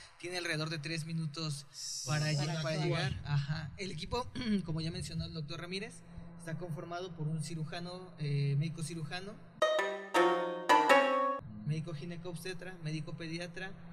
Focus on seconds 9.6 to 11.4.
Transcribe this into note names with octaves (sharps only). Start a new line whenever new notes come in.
D#5
G3
F3 F#3 D#4
D#3 D4 B5
C4 C#4 C#5